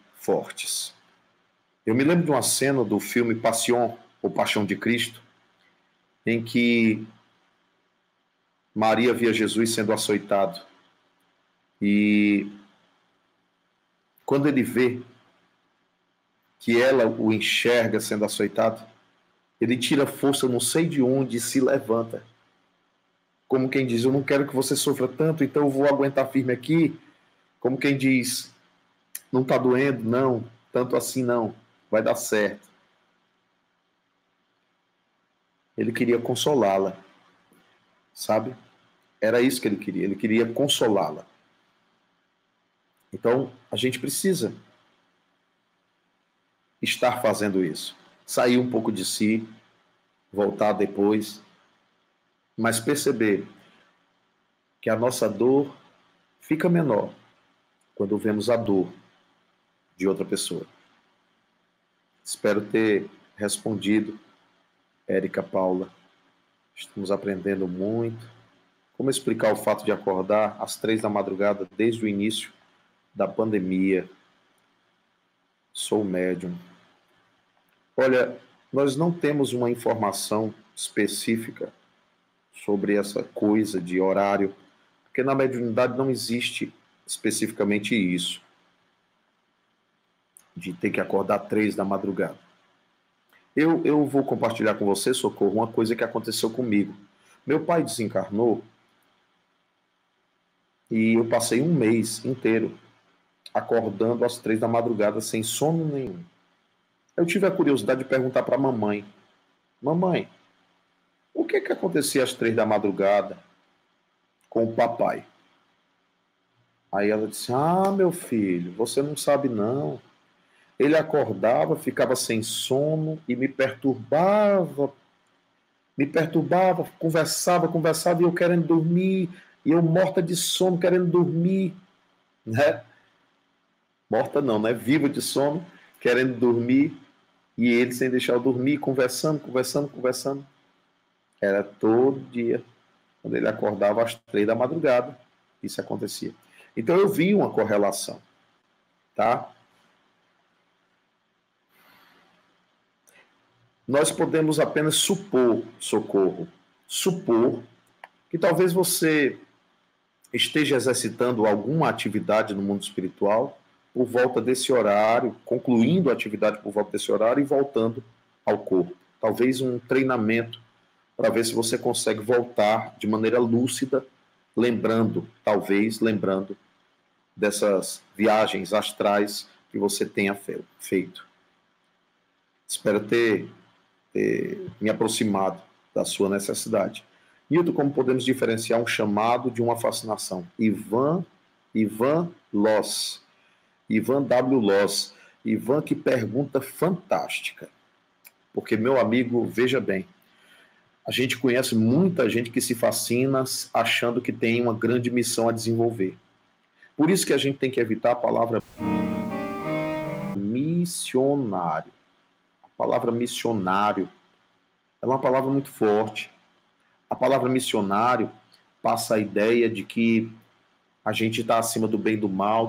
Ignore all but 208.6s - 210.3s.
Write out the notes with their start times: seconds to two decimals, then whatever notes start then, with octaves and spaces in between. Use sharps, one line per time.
208.79 F#2 A#2 D3 A3 A#3 D#4
209.29 C#4 D4 G4
209.60 D#3 F3 C4 D#4
210.00 D3 E3 G3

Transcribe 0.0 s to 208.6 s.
fortes. Eu me lembro de uma cena do filme Passion, ou Paixão de Cristo, em que Maria via Jesus sendo açoitado. E quando ele vê que ela o enxerga sendo açoitado, ele tira força, não sei de onde, e se levanta. Como quem diz: Eu não quero que você sofra tanto, então eu vou aguentar firme aqui. Como quem diz: Não está doendo, não, tanto assim não, vai dar certo. Ele queria consolá-la, sabe? Era isso que ele queria, ele queria consolá-la. Então, a gente precisa estar fazendo isso. Sair um pouco de si, voltar depois, mas perceber que a nossa dor fica menor quando vemos a dor de outra pessoa. Espero ter respondido, Érica Paula. Estamos aprendendo muito. Como explicar o fato de acordar às três da madrugada desde o início da pandemia. Sou médium. Olha, nós não temos uma informação específica sobre essa coisa de horário, porque na mediunidade não existe especificamente isso, de ter que acordar três da madrugada. Eu, eu vou compartilhar com você, Socorro, uma coisa que aconteceu comigo. Meu pai desencarnou e eu passei um mês inteiro acordando às três da madrugada sem sono nenhum. Eu tive a curiosidade de perguntar para a mamãe: Mamãe, o que que acontecia às três da madrugada com o papai? Aí ela disse: Ah, meu filho, você não sabe não. Ele acordava, ficava sem sono e me perturbava, me perturbava, conversava, conversava e eu querendo dormir, e eu morta de sono, querendo dormir, né? Morta não, né? Viva de sono, querendo dormir, e ele sem deixar eu dormir, conversando, conversando, conversando. Era todo dia, quando ele acordava às três da madrugada, isso acontecia. Então eu vi uma correlação, tá? Nós podemos apenas supor, socorro, supor que talvez você esteja exercitando alguma atividade no mundo espiritual por volta desse horário, concluindo a atividade por volta desse horário e voltando ao corpo. Talvez um treinamento para ver se você consegue voltar de maneira lúcida, lembrando, talvez lembrando dessas viagens astrais que você tenha feito. Espero ter, ter me aproximado da sua necessidade. Nilton, como podemos diferenciar um chamado de uma fascinação? Ivan, Ivan Loss, Ivan W. Loss, Ivan que pergunta fantástica, porque meu amigo, veja bem, a gente conhece muita gente que se fascina achando que tem uma grande missão a desenvolver. Por isso que a gente tem que evitar a palavra